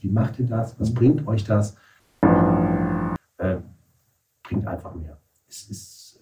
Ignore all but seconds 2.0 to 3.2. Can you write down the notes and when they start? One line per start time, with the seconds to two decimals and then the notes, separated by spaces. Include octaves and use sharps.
2.23 A1 G2 F3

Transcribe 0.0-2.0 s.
Wie macht ihr das? Was bringt euch das?